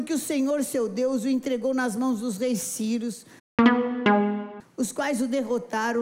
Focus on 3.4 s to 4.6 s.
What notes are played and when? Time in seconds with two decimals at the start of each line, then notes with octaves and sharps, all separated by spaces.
3.59 A#3
3.66 B3
4.06 G#3